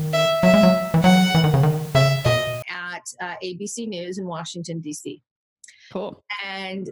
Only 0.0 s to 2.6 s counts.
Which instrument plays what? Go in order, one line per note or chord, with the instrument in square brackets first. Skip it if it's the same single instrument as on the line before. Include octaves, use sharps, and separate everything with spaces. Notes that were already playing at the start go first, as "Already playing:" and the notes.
Already playing: [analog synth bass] D#3
[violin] E5
[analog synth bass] F#3 [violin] E5
[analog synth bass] G#3
F#3
E3
[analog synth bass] F#3 [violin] F#5
[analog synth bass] E3
D#3
C#3
D#3
[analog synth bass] C#3 [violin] E5
[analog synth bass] B2 [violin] D#5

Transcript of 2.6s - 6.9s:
at uh, ABC News in Washington, D.C. Cool. And